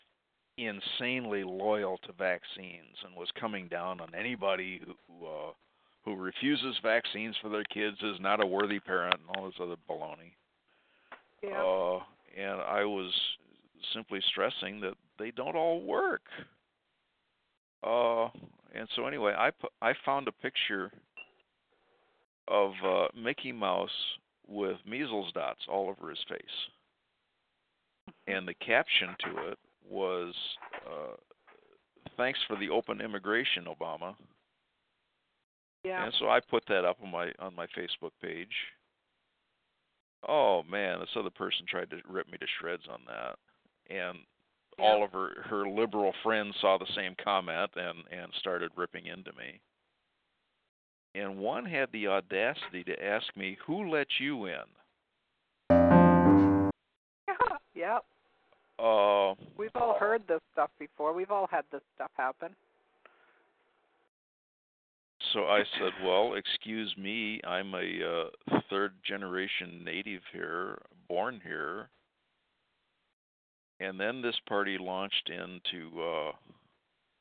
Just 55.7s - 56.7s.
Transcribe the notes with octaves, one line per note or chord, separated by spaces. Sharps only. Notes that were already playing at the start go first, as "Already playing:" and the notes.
Already playing: F2 D5
F3
G2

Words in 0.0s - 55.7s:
insanely loyal to vaccines and was coming down on anybody who who, uh, who refuses vaccines for their kids is not a worthy parent and all this other baloney. Yeah. Uh, and I was simply stressing that they don't all work. Uh, and so anyway, I I found a picture of uh, Mickey Mouse with measles dots all over his face, and the caption to it was, uh, "Thanks for the open immigration, Obama." yeah. And so I put that up on my on my Facebook page. Oh man, this other person tried to rip me to shreds on that, and all of her her liberal friends saw the same comment and and started ripping into me. And one had the audacity to ask me, "Who let you in?"